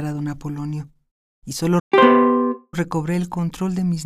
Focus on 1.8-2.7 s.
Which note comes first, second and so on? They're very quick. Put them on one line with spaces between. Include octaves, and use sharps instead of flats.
G4 C5 B3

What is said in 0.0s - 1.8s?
a don Apolonio, y solo